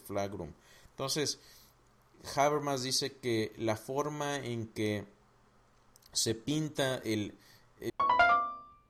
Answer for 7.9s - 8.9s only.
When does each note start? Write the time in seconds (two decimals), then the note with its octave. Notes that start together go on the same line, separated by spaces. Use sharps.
8.00 C#6
8.09 B5
8.19 F5
8.29 D6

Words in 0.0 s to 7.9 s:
flagrum. Entonces, Habermas dice que la forma en que se pinta el,